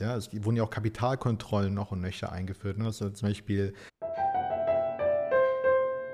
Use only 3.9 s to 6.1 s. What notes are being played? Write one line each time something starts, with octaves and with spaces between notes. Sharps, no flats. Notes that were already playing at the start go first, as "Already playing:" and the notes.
E5
G5
F#5
E5
E5
D5
C5
C5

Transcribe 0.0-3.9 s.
Ja? Es wurden ja auch Kapitalkontrollen noch und nöcher eingeführt. Ne? Also zum Beispiel